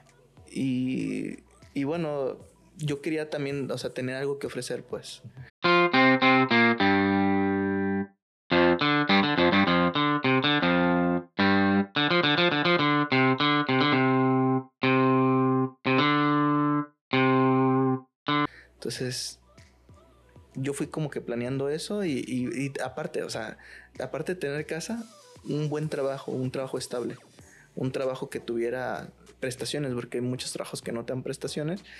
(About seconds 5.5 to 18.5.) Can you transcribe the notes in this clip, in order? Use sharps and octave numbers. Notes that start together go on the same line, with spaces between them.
F3 F4
C3 C4
C3 C4
A#2 A#3
G2 G3
F2 F3
D3
G2 G3
D3
F2 F3
G2 G3
F2 F3
D3
C3
D3
F2 F3
G2 G3
D3
F3
D3
F3
D3
F3
D3
C3
D3
C3
D3
C3
C3
C3
D3
C3
D3